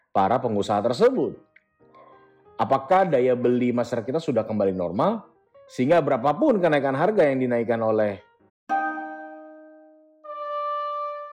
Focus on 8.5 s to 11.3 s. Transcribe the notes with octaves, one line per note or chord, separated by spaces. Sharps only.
D#4 G5
D5